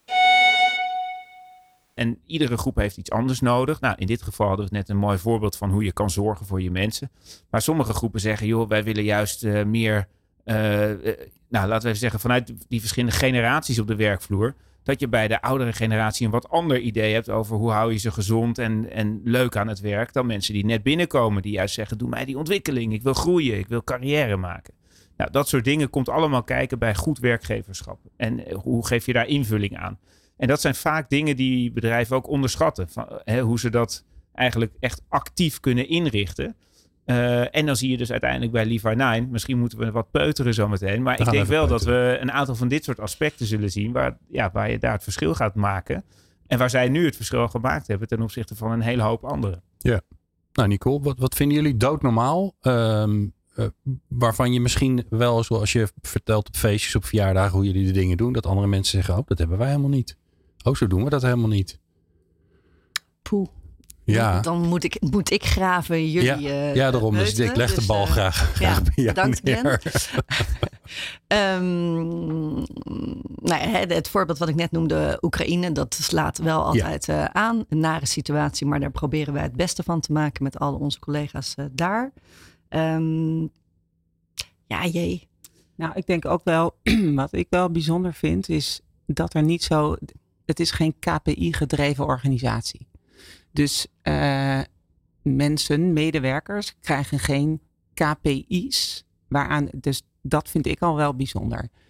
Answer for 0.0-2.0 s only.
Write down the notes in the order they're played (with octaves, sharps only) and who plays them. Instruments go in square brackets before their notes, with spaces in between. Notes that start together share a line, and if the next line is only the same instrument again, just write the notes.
[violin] F#5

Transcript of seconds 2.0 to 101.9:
En iedere groep heeft iets anders nodig. Nou, in dit geval hadden we net een mooi voorbeeld van hoe je kan zorgen voor je mensen. Maar sommige groepen zeggen, joh, wij willen juist uh, meer, uh, nou, laten we even zeggen, vanuit die verschillende generaties op de werkvloer dat je bij de oudere generatie een wat ander idee hebt over hoe hou je ze gezond en, en leuk aan het werk dan mensen die net binnenkomen, die juist zeggen: Doe mij die ontwikkeling, ik wil groeien, ik wil carrière maken. Nou, dat soort dingen komt allemaal kijken bij goed werkgeverschap. En hoe geef je daar invulling aan? En dat zijn vaak dingen die bedrijven ook onderschatten. Van, hè, hoe ze dat eigenlijk echt actief kunnen inrichten. Uh, en dan zie je dus uiteindelijk bij Levi 9, misschien moeten we wat peuteren zometeen. Maar ik denk wel peuteren. dat we een aantal van dit soort aspecten zullen zien waar, ja, waar je daar het verschil gaat maken. En waar zij nu het verschil gemaakt hebben ten opzichte van een hele hoop anderen. Ja. Nou Nicole, wat, wat vinden jullie doodnormaal? Um, uh, waarvan je misschien wel, zoals je vertelt op feestjes, op verjaardagen, hoe jullie de dingen doen. Dat andere mensen zeggen, oh, dat hebben wij helemaal niet. Oh, zo doen we dat helemaal niet. Poeh. Ja. Dan moet ik, moet ik graven, jullie. Ja, uh, ja daarom. Dus ik leg de bal dus, graag, uh, graag ja, bedankt, um, nou ja, het voorbeeld wat ik net noemde, Oekraïne, dat slaat wel altijd ja. uh, aan. Een nare situatie, maar daar proberen wij het beste van te maken met al onze collega's daar. Um, ja, jee. Nou, ik denk ook wel, wat ik wel bijzonder vind, is dat er niet zo. Het is geen KPI-gedreven organisatie. Dus uh, mensen, medewerkers, krijgen geen KPI's. Waaraan, dus dat vind ik al wel bijzonder.